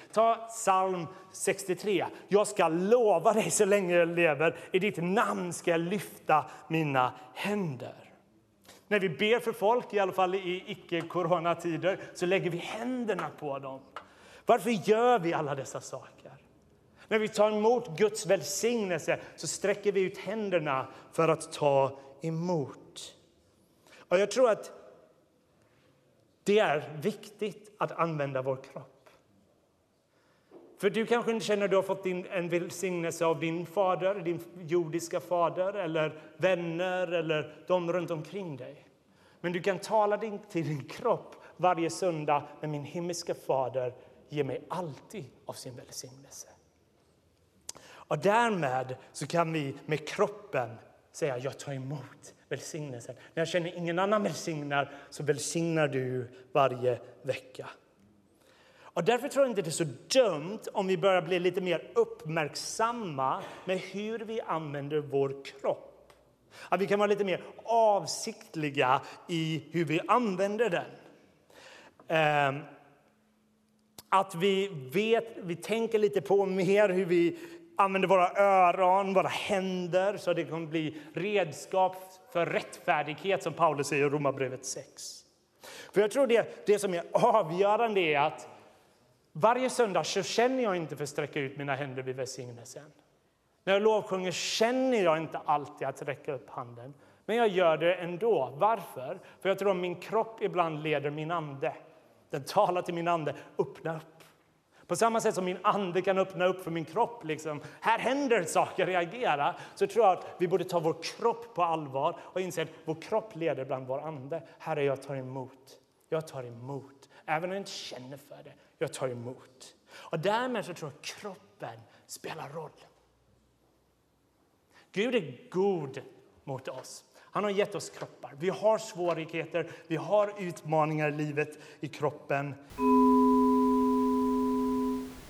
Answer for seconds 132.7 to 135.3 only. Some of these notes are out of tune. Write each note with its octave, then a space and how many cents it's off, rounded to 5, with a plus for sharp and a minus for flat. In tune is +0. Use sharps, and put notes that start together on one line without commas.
C4 -35 G#4 +0 B5 +15